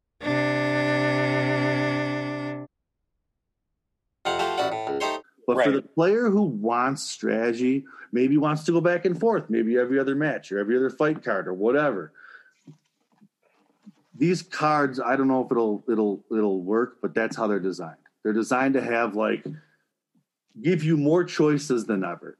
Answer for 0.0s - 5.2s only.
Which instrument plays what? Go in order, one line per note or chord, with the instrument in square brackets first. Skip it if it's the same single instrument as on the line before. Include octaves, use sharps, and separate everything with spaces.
[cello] C3 D4
[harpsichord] F2 C3 C4 F5 F#5
F3 A3 F#4 G4 C5 F5
A1 C#4 E4 F#4 D5 F#5
A2
C#2
A3 D#4 G4 C5 C#5 C6